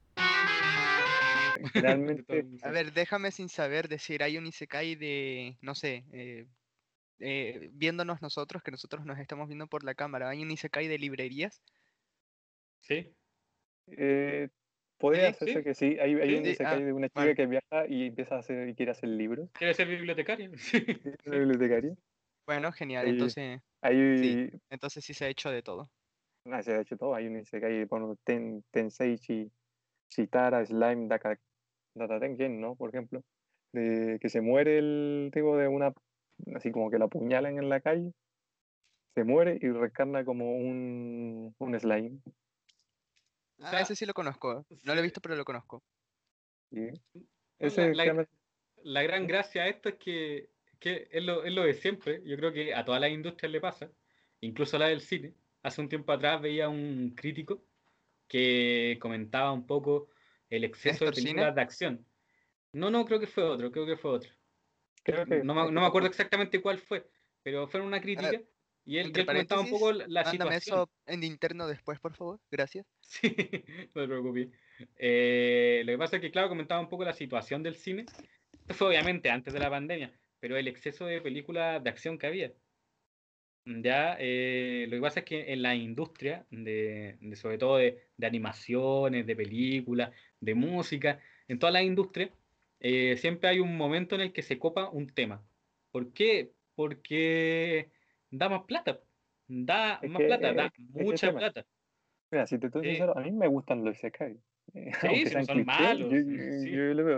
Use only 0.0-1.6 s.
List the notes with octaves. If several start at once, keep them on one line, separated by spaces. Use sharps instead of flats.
F3 F#4
G4
E3 G#4
D#3 G4
D3 G#4
G4
B4
D3 C5
C3
C#3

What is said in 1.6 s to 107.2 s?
Todo. A ver, déjame sin saber decir, hay un Isekai de, no sé, eh, eh, viéndonos nosotros, que nosotros nos estamos viendo por la cámara, hay un Isekai de librerías. Sí, eh, podría Sí, hacerse sí. que sí, hay, hay Sí, un sí, Isekai ah, de una chica bueno. que viaja y empieza a hacer y quiere hacer libros, quiere ser bibliotecario. Sí. es una bibliotecaria. Bueno, genial, Hay- entonces, Hay, Sí. entonces sí se ha hecho de todo. ah, se ha hecho todo, hay un Isekai, bueno, ten, Tenseichi, Shitara, Slime, Daka, Data Tengen, ¿no? Por ejemplo, de que se muere el tipo de una, así como que lo apuñalan en la calle, se muere y reencarna como un, un slime. O Ah, sea, ese sí lo conozco, no lo he visto, pero lo conozco. ¿sí? la, Ese la- la gran gracia de esto es que, que es, lo, es lo de siempre. Yo creo que a todas las industrias le pasa, incluso a la del cine. Hace un tiempo atrás veía un crítico que comentaba un poco el exceso de películas de acción. No, no, creo que fue otro, creo que fue otro. Creo que- No me, no me acuerdo exactamente cuál fue, pero fue una crítica y él, y entre él comentaba un poco la, situación. eso en interno después, por favor, gracias. Sí, no te preocupes. Eh, lo que pasa es que, claro, comentaba un poco la situación del cine. Esto fue obviamente antes de la pandemia, pero el exceso de películas de acción que había. Ya, eh, lo que pasa es que en la industria, de, de sobre todo de, de animaciones, de películas, de música, en todas las industrias, eh, siempre hay un momento en el que se copa un tema. ¿Por qué? Porque da más plata. Da Es más que, plata, eh, da mucha plata. Mira, si te estoy sincero, a mí me gustan los Isekai. Sí, si no son clichés, malos, yo, yo- sí. yo lo veo,